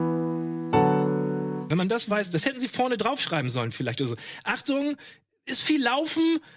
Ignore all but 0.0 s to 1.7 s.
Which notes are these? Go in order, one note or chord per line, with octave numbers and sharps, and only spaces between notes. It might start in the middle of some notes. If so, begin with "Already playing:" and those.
Already playing: E3 B3
D3 F#3 B3 F#5 A5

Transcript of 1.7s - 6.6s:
Wenn man das weiß, das hätten sie vorne draufschreiben sollen vielleicht oder so. Achtung, ist viel Laufen,